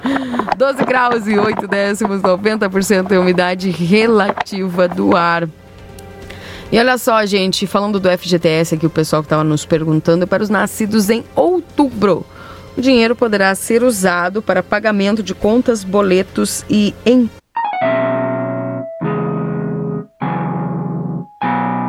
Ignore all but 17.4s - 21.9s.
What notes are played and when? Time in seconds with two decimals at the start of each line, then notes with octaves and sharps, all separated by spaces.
17.57 A#5
17.65 G#5
17.73 F#5
17.81 B2 F#3 C#4 E5
19.01 E2 C#3 G#3
20.22 E2 C#3 F#3 G#5
21.42 B2 F#3 B3 G#5